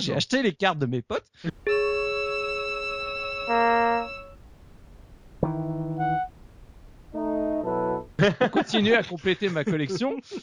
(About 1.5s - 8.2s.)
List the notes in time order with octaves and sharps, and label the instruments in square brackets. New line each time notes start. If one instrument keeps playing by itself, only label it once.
[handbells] G#4 [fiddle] C#5 E6
[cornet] A#3
[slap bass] D#3 E3
[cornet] F#5
[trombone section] A3 D#4
B2 F#3 E4 A4 B4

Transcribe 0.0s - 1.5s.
J'ai acheté les cartes de mes potes